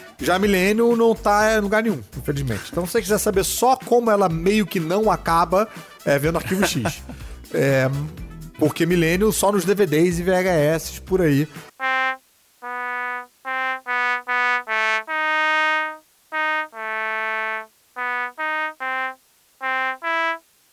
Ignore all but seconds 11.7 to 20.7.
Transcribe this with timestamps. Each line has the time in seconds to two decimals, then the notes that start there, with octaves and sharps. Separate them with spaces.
11.82 C4
12.64 B3
13.46 C4
13.88 B3
14.28 B3
14.69 A3
15.10 D#4
16.33 D#4
16.75 A3
17.97 B3
18.39 D#4
18.81 C4
19.62 C4
20.04 E4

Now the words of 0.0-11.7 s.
Já Millennium não tá em lugar nenhum, infelizmente. Então, se você quiser saber só como ela meio que não acaba, é vendo Arquivo X. É, porque Millennium só nos DVDs e VHS por aí.